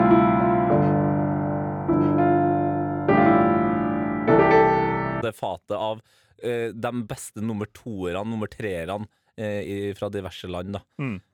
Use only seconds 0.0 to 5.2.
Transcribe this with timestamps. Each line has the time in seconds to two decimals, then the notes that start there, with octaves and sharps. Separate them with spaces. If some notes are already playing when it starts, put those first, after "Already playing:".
Already playing: D2 C3 G3 C4 E4 F4
0.11 E4
0.40 F4
0.70 G1 G2 D3
1.88 G1 G2 F3 E4
2.18 F4
3.08 A1 G2 D3 G4
3.17 F4
3.26 E4
3.34 F4
4.27 C2 C3 E3 A4
4.39 G4
4.51 A4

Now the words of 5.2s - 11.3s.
det fatet av eh, de beste nummer toerne, nummer treerne eh, fra diverse land, da.